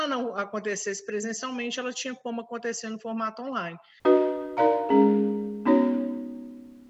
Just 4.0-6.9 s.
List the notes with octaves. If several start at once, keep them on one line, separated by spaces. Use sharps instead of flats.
D4 F#4 B4 D#5
D#4 A#4 D5 F5 A#5
G#3 C#4 G#4
B3 C#4 D#4 F#4 C#5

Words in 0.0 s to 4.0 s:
não acontecesse presencialmente, ela tinha como acontecer no formato online,